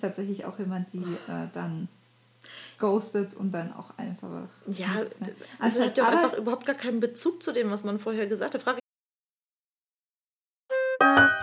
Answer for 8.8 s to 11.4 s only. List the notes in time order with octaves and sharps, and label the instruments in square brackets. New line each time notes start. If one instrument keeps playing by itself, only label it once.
[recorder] C5
[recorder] C#4 [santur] D#5 G5
[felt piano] F#6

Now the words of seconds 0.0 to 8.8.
tatsächlich auch jemand, die äh, dann ghostet und dann auch einfach. Ja, nichts, ne? also hat ja einfach überhaupt gar keinen Bezug zu dem, was man vorher gesagt hat. Da frage